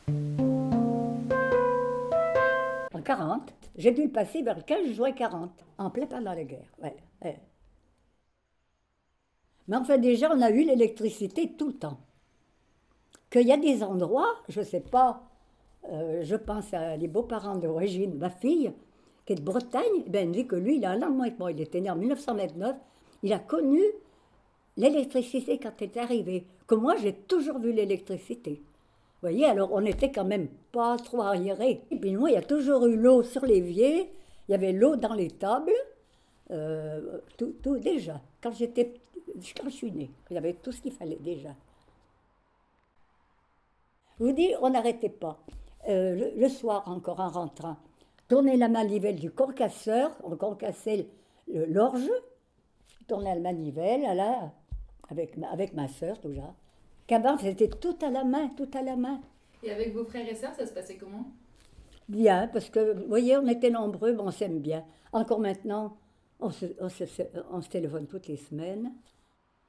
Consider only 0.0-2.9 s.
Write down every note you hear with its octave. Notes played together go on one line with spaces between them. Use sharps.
D3
C4
A#3
C5
B4
E5
C5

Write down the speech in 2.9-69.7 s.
en 40. J'ai dû le passer vers le 15 juin 40, en plein pendant la guerre. ouais, ouais. Mais enfin, déjà, on a eu l'électricité tout le temps. Qu'il y a des endroits, je ne sais pas, euh, je pense à les beaux-parents de Régine, ma fille, qui est de Bretagne, ben, il me dit que lui, il a un an de moi, il était né en 1929, il a connu l'électricité quand elle est arrivée. Que moi, j'ai toujours vu l'électricité. Vous voyez, alors on n'était quand même pas trop arriérés. Et puis moi, il y a toujours eu l'eau sur l'évier, il y avait l'eau dans les tables, euh, tout, tout déjà. Quand j'étais, quand je suis née, il y avait tout ce qu'il fallait déjà. Je vous dis, on n'arrêtait pas. Euh, le, soir encore en rentrant, tourner la manivelle du concasseur, on concassait l'orge, tournait la manivelle, là, avec avec ma soeur déjà. Qu'avant, c'était tout à la main, tout à la main. Et avec vos frères et sœurs, ça se passait comment? Bien, parce que, vous voyez, on était nombreux, mais on s'aime bien. Encore maintenant, on se, on se- on se téléphone toutes les semaines.